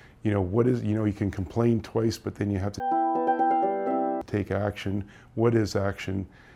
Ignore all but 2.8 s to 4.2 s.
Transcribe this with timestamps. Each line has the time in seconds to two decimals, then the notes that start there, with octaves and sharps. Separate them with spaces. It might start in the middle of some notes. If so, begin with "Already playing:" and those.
Already playing: B3 G5
2.91 E4
3.15 B3 A5
3.27 G5
3.39 E4 G5
3.51 F5
3.62 G3 D5
3.86 C4 E4 E5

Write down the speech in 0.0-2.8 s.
You know what is you know you can complain twice, but then you have to